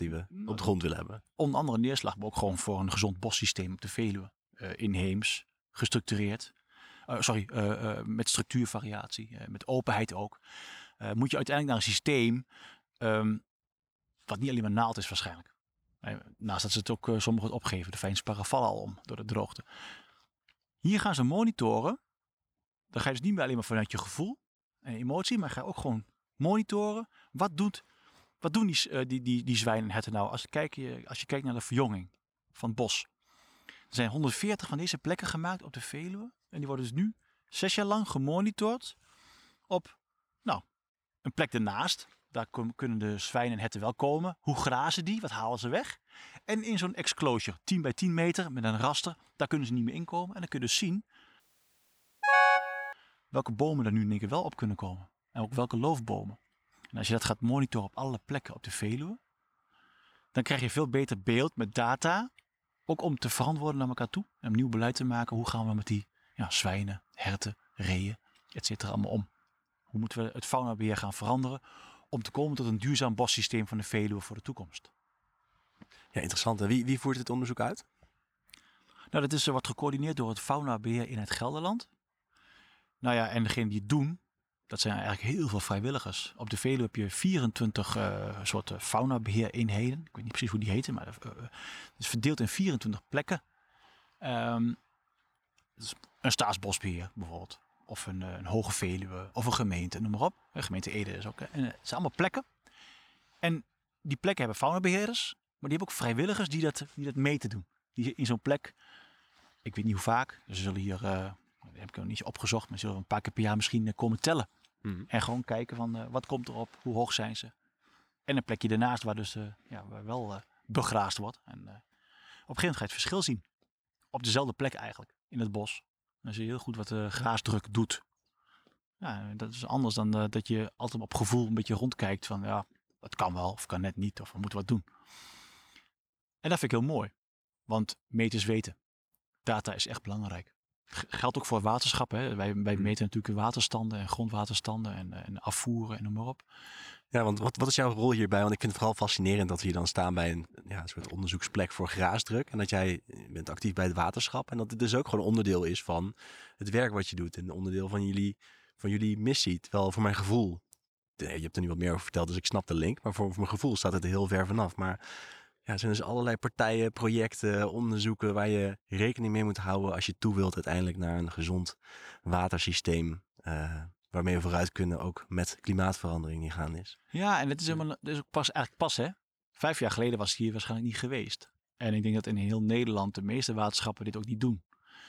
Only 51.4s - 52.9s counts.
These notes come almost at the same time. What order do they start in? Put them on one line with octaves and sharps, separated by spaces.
G#5 C#5 F#5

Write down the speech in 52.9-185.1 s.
welke bomen er nu in één keer wel op kunnen komen. En ook welke loofbomen. En als je dat gaat monitoren op alle plekken op de Veluwe, dan krijg je veel beter beeld met data. Ook om te verantwoorden naar elkaar toe. En om nieuw beleid te maken. Hoe gaan we met die ja, zwijnen, herten, reeën, et cetera allemaal om? Hoe moeten we het faunabeheer gaan veranderen om te komen tot een duurzaam bossysteem van de Veluwe voor de toekomst? Ja, interessant. En wie, wie voert dit onderzoek uit? Nou, dat is wat gecoördineerd door het faunabeheer in het Gelderland. Nou ja, en degene die het doen, dat zijn eigenlijk heel veel vrijwilligers. Op de Veluwe heb je 24 eh soorten faunabeheereenheden. Ik weet niet precies hoe die heten, maar eh, eh, het is verdeeld in 24 plekken. Ehm, dus een staatsbosbeheer bijvoorbeeld. Of een, een hoge Veluwe. Of een gemeente, noem maar op. Een gemeente Ede is ook. En, het zijn allemaal plekken. En die plekken hebben faunabeheerders. Maar die hebben ook vrijwilligers die dat, die dat meten doen. Die in zo'n plek, ik weet niet hoe vaak. Ze zullen hier, dat heb ik nog niet opgezocht. Maar ze zullen een paar keer per jaar misschien komen tellen. Mhm. En gewoon kijken van eh, wat komt erop, hoe hoog zijn ze. En een plekje ernaast waar dus eh, ja, wel eh, begraasd wordt. En op een gegeven moment ga je het verschil zien. Op dezelfde plek eigenlijk, in het bos. Dan zie je heel goed wat de graasdruk doet. Ja, dat is anders dan dat je altijd op gevoel een beetje rondkijkt van ja, het kan wel of kan net niet of we moeten wat doen. En dat vind ik heel mooi. Want meters weten. Data is echt belangrijk. Geldt ook voor waterschappen. Hè. Wij, wij Hmm. meten natuurlijk waterstanden en grondwaterstanden en, en afvoeren en noem maar op. Ja, want wat, wat is jouw rol hierbij? Want ik vind het vooral fascinerend dat we hier dan staan bij een, ja, een soort onderzoeksplek voor graasdruk. En dat jij bent actief bij het waterschap. En dat het dus ook gewoon onderdeel is van het werk wat je doet. En onderdeel van jullie, van jullie missie. Terwijl voor mijn gevoel, je hebt er nu wat meer over verteld, dus ik snap de link. Maar voor, voor mijn gevoel staat het er heel ver vanaf. Maar ja, er zijn dus allerlei partijen, projecten, onderzoeken waar je rekening mee moet houden als je toe wilt uiteindelijk naar een gezond watersysteem. eh, waarmee we vooruit kunnen ook met klimaatverandering die gaan is. Ja, en het is, helemaal, is ook pas, eigenlijk pas hè. Vijf jaar geleden was het hier waarschijnlijk niet geweest. En ik denk dat in heel Nederland de meeste waterschappen dit ook niet doen.